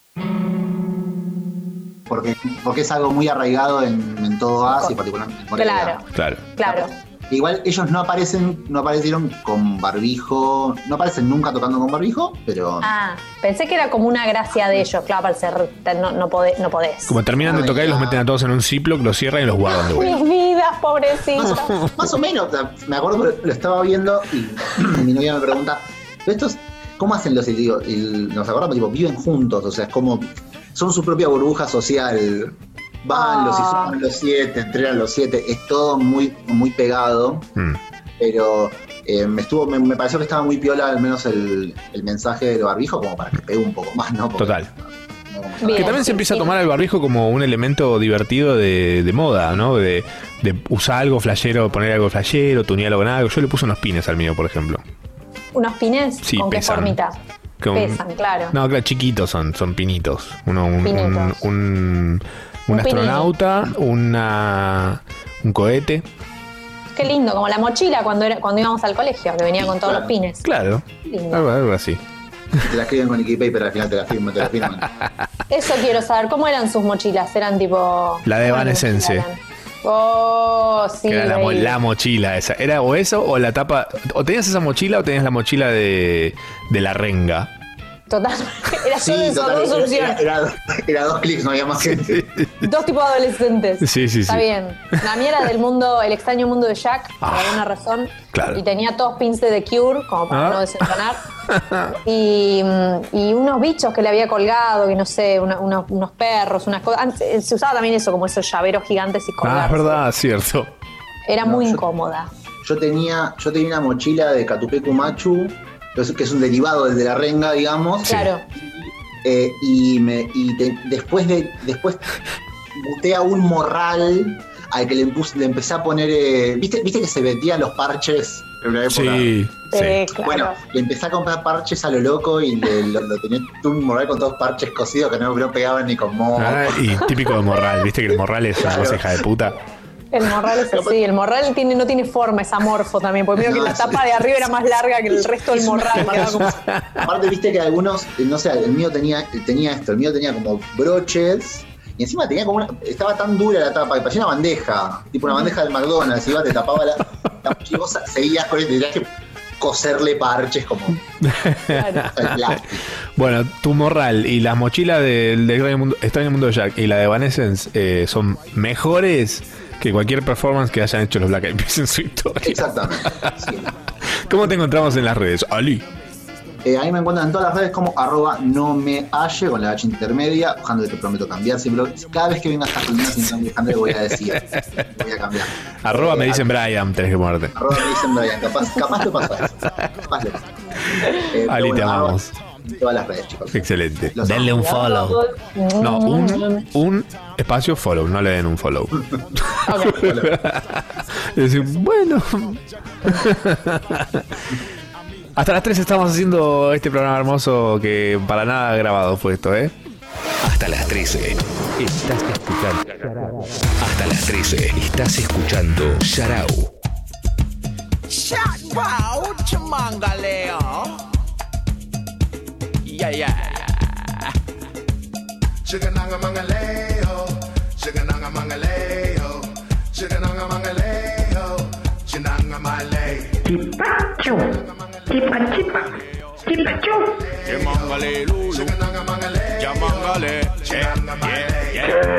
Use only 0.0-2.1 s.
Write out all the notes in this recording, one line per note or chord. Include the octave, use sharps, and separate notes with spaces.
F3 F#3 G#3 C#5